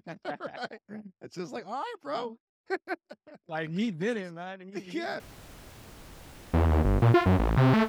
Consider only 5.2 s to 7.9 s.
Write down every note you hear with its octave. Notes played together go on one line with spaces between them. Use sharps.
E2
D#2
G1
A#2
F4
F#2
A1
C3
A3